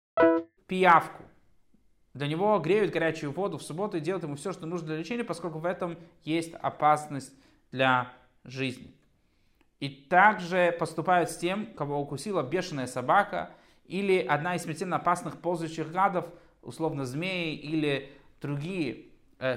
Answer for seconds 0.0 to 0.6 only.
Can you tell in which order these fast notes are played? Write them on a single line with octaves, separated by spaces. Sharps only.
E5 B4 E4